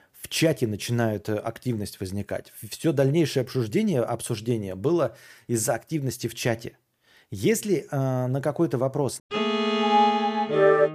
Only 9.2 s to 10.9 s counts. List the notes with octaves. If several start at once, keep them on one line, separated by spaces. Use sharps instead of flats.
A3 A#3 G#4
G#5
D#3 G4 A4 D5